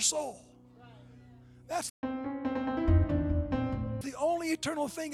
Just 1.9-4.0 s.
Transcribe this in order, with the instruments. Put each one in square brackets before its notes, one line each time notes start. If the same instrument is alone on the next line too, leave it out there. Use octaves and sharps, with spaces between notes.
[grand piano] C4
C#4
C4
C4
C4
E4
[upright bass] F2 [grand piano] D#4
[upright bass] E2 [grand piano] D4
[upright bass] E2
[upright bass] A#2 [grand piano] C4
[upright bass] A2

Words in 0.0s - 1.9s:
soul. That's